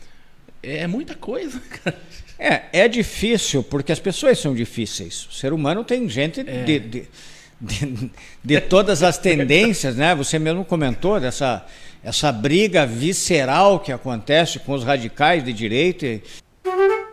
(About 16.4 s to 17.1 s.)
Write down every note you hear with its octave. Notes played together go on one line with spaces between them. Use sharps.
F#4
G4
A4